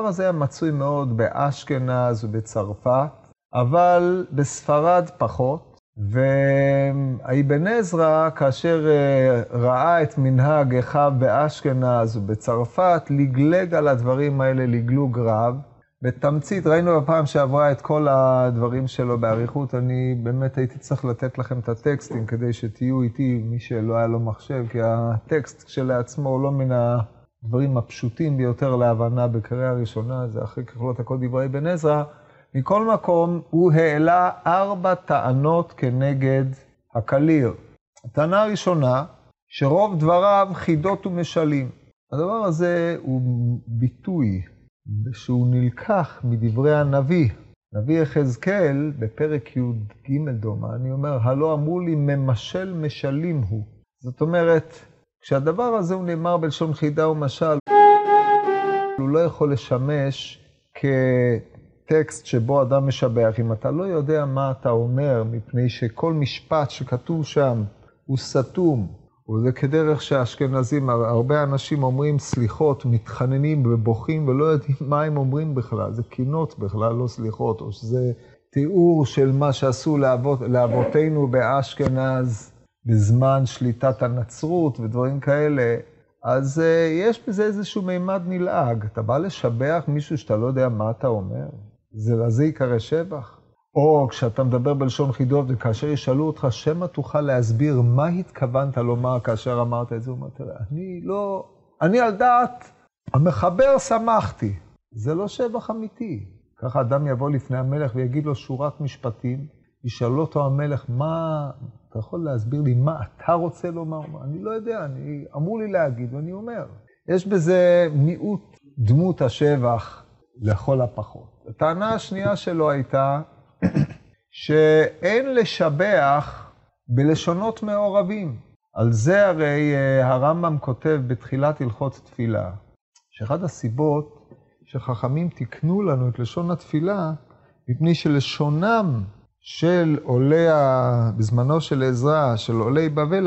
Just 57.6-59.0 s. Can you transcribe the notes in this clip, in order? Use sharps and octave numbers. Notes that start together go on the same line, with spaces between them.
G#4
G#4
G4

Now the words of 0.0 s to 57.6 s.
הזה היה מצוי מאוד באשכנז ובצרפת, אבל בספרד פחות. ואבן עזרא, כאשר אה, ראה את מנהג אחיו באשכנז ובצרפת, לגלג על הדברים האלה לגלוג רב. בתמצית, ראינו בפעם שעברה את כל הדברים שלו באריכות, אני באמת הייתי צריך לתת לכם את הטקסטים כדי שתהיו איתי, מי שלא היה לו מחשב, כי הטקסט כשלעצמו הוא לא מן הדברים הפשוטים ביותר להבנה בקריאה ראשונה, זה אחרי ככלות הכל דברי בן עזרא. מכל מקום, הוא העלה ארבע טענות כנגד הקליר. הטענה הראשונה, שרוב דבריו חידות ומשלים. הדבר הזה הוא ביטוי שהוא נלקח מדברי הנביא. נביא יחזקאל, בפרק י"ג דומני, אומר, הלא אמרו לי ממשל משלים הוא. זאת אומרת, כשהדבר הזה הוא נאמר בלשון חידה ומשל,